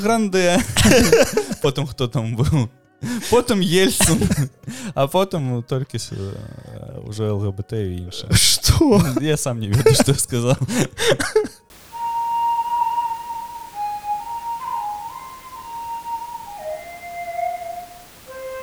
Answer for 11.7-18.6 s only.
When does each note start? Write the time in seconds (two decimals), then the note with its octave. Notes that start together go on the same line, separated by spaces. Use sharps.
11.93 A#5
13.74 G#5
14.19 A#5
14.34 A#5
14.60 C6
14.64 A#5
14.76 G#5
14.99 A#5
15.10 C6
15.55 A#5
16.46 G#5
16.59 D#5
16.69 F5
18.27 C5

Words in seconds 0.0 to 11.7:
гранде потым хто там быў потым ельцу а потым толькі э, уже лгбт інша что я сам не ведаю что сказал